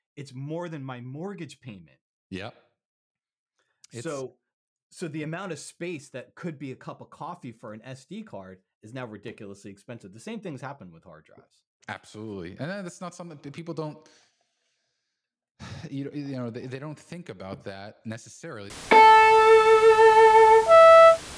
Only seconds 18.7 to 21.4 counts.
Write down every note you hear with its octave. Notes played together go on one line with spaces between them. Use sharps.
A4
E5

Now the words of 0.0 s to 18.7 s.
it's more than my mortgage payment. Yep. It's- so so the amount of space that could be a cup of coffee for an SD card is now ridiculously expensive. The same things happen with hard drives. Absolutely, and uh, that's not something that people don't. You know, you know, they, they don't think about that necessarily.